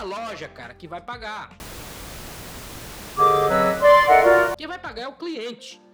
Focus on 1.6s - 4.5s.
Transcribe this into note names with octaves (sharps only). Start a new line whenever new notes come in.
D#2 D3 G4 G#4 D#5 D6
C#3 F#3 C4 B4 D#5 E6
D5 C6
D#4 A4 A#4 D5 E5 F#5
F4 F#4 A#4 D5